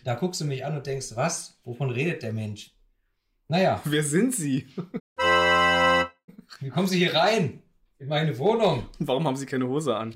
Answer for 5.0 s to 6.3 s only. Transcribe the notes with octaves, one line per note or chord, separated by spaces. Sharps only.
F2 C5 B5 E6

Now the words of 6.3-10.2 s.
wie kommen Sie hier rein? In meine Wohnung. Warum haben sie keine Hose an?